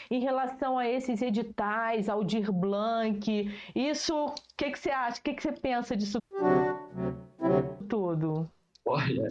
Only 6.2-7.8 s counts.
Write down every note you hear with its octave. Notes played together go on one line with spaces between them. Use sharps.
G4
D2 C3 F#3 D4 F#4
D2 C3 F#3
D2 C3 F#3 C4 E4